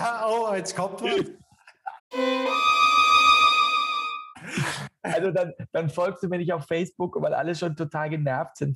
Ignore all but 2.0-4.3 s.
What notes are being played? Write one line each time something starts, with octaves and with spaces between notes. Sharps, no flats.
C4 B4
D6 D#6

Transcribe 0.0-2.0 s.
oh, jetzt kommt was.